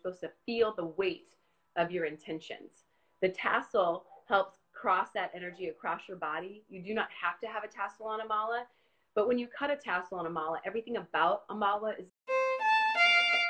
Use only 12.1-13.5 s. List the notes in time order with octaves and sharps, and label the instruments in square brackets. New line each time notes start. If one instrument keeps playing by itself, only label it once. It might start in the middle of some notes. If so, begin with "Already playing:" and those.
[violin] C5
A5
F5 D7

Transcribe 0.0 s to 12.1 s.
supposed to feel the weight of your intentions. The tassel helps cross that energy across your body. You do not have to have a tassel on a mala, but when you cut a tassel on a mala, everything about a mala is